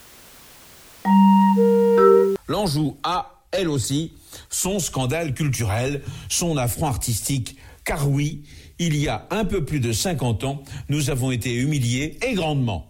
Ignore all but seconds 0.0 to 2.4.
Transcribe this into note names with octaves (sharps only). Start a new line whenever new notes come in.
G3 A#5
A#4
G4 E6